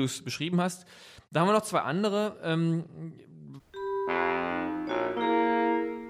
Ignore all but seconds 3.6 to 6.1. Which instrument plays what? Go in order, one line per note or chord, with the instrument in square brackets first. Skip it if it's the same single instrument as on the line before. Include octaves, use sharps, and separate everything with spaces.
[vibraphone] G4 B5
[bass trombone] F2
[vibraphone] D#4
[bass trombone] A#1 [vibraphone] F4 F#4 C#5
[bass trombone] A#3 [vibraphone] E4 G#4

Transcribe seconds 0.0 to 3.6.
es beschrieben hast. Da haben wir noch zwei andere. Ähm,